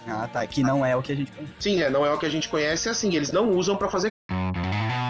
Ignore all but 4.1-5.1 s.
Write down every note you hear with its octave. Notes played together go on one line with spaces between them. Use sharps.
F#2
F2
F#2
G#2
A2
B2